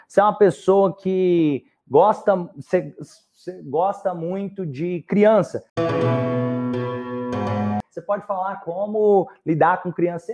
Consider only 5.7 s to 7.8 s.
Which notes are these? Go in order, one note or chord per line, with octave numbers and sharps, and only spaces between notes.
E3
C#3
B2
B2
G#2
G#2